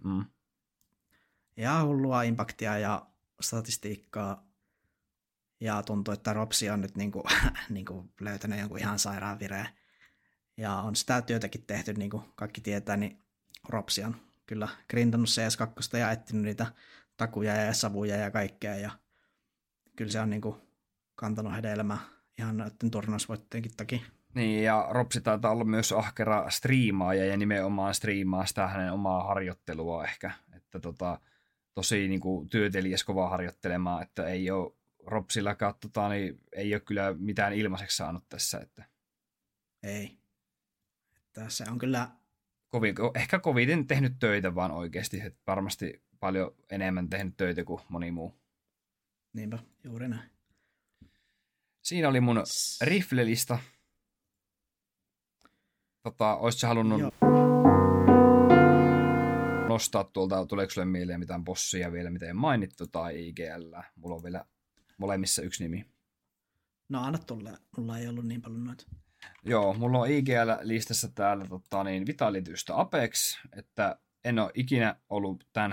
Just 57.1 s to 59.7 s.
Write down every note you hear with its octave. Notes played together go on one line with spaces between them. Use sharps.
D3 B3
F#2
F#2 B3
D3 F4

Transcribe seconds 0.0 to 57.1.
Mm. Ihan hullua impaktia ja statistiikkaa. Ja tuntuu, että Ropsi on nyt niinku, niinku löytänyt jonkun ihan sairaan vireen. Ja on sitä työtäkin tehty, niin kuin kaikki tietää, niin Ropsi on kyllä grindannut CS2 ja etsinyt niitä takuja ja savuja ja kaikkea. Ja kyllä se on niin kuin kantanut hedelmää ihan noiden turnausvoittojenkin takia. Niin, ja Ropsi taitaa olla myös ahkera striimaaja ja nimenomaan striimaa sitä hänen omaa harjoittelua ehkä. Että tota, tosi niin kuin, työtelijäs kovaa harjoittelemaan, että ei ole Ropsillakaan tota, niin ei ole kyllä mitään ilmaiseksi saanut tässä. Että. Ei. Se on kyllä... Kovin, ehkä koviten tehnyt töitä vaan oikeasti, että varmasti paljon enemmän tehnyt töitä kuin moni muu. Niinpä, juuri näin. Siinä oli mun riflelista. Tota, olisitko halunnut Joo.